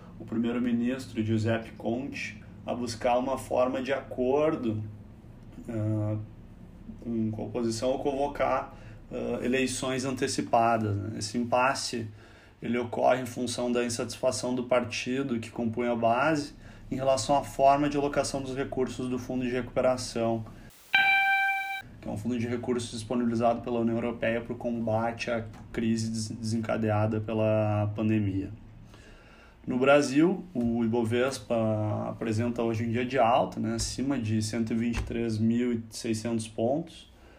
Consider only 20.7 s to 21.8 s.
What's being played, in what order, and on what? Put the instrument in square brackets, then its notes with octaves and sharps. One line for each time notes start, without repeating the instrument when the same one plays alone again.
[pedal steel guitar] G5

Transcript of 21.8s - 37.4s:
que é um fundo de recursos disponibilizado pela União Europeia para o combate à crise desencadeada pela pandemia. No Brasil, o Ibovespa apresenta hoje um dia de alta, né, acima de 123.600 pontos,